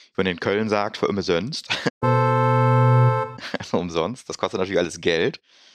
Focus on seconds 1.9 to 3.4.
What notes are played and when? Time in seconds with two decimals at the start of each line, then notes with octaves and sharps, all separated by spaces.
2.03 B2 A4 C5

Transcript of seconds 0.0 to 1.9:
wie man in Köln sagt, für immer sonst,